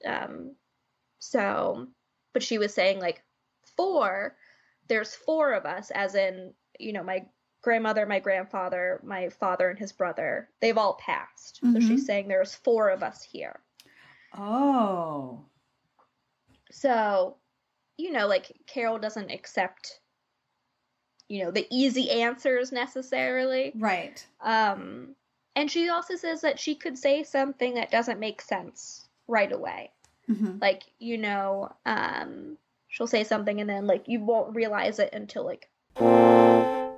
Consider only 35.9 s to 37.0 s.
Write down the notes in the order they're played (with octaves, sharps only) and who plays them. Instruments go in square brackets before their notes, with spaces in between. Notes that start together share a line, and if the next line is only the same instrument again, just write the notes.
[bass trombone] A#2 [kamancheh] C4 A4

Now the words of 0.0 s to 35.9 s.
Um, so, but she was saying like four. There's four of us, as in you know my grandmother, my grandfather, my father, and his brother. They've all passed. So Mhm. she's saying there's four of us here. Oh. So, you know, like Carol doesn't accept, you know, the easy answers necessarily. Right. Um, and she also says that she could say something that doesn't make sense right away. hmm Like, you know, um, she'll say something and then, like, you won't realize it until, like,